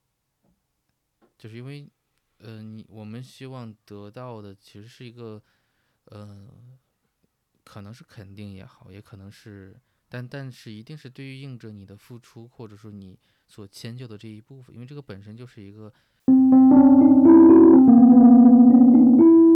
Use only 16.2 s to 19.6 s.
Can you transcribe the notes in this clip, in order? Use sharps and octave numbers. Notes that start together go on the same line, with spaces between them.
C4
C4
D4
C#4
D#4
E4
F#4
C4
A#3
B3
B3
A#3
B3
C#4
D#4
E4